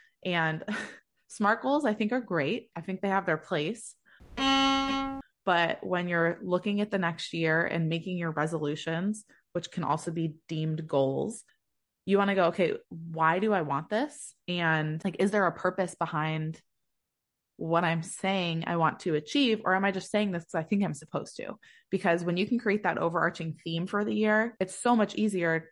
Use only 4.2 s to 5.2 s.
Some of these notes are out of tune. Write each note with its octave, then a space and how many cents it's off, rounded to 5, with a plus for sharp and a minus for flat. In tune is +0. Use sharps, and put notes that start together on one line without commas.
C#4 -40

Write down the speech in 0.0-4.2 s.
And SMART goals I think are great. I think they have their place.